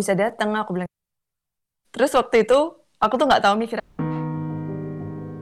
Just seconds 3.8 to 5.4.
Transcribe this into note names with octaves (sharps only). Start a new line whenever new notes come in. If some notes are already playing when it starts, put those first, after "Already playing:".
D#3 B3
B3
G#2
G#2
G3
G3
G#2
B3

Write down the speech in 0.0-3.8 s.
bisa datang aku bilang. Terus waktu itu aku tuh nggak tahu mikir